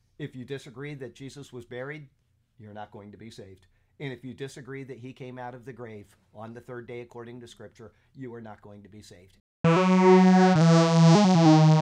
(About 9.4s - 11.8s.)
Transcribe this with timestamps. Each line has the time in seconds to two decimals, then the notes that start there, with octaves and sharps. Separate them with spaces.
9.64 E3
9.76 F#3
10.55 D#3
10.61 E3
11.15 G#3
11.24 F#3
11.35 E3
11.45 D#3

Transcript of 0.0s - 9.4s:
If you disagree that Jesus was buried, you're not going to be saved. And if you disagree that he came out of the grave on the third day according to Scripture, you are not going to be saved.